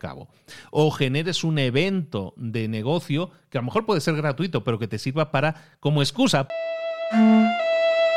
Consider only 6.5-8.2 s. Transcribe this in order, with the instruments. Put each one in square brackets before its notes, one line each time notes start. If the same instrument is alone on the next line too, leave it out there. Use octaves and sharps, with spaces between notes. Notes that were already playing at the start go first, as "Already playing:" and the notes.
Already playing: [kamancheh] E5
[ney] A3 [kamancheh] F5
[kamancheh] E5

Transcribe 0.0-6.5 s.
cabo, o generes un evento de negocio que a lo mejor puede ser gratuito, pero que te sirva para como excusa